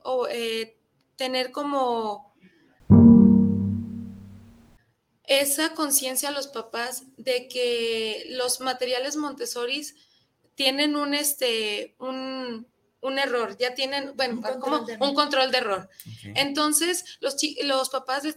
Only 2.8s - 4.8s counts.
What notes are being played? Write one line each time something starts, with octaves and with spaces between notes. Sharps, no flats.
G2 E3 G3 A#3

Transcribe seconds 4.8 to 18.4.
esa conciencia a los papás de que los materiales Montessori tienen un, este, un, error, ya tienen, bueno, un como un control de error. Entonces, los, los papás les